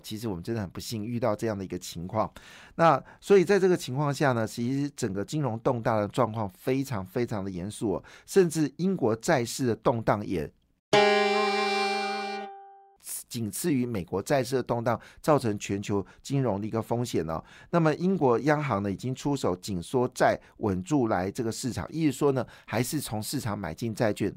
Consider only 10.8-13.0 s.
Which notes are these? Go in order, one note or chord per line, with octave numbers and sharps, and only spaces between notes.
G#3 G4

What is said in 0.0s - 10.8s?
其实我们真的很不幸遇到这样的一个情况。那所以在这个情况下呢，其实整个金融动荡的状况非常非常的严肃哦，甚至英国债市的动荡也。